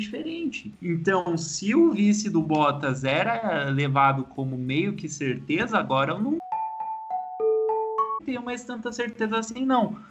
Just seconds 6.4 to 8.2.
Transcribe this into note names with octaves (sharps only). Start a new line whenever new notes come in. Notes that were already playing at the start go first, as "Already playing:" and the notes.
Already playing: F#5
A5
A5
F#5
A4
A5
C#6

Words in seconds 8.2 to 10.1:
tenho mais tanta certeza assim não.